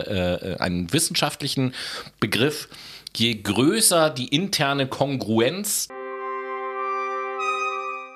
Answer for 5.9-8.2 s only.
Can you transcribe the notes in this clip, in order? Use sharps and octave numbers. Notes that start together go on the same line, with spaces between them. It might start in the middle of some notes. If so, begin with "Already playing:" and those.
Already playing: C4 G4
C6
D6
D#6
D6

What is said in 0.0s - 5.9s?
äh, einen wissenschaftlichen Begriff, je größer die interne Kongruenz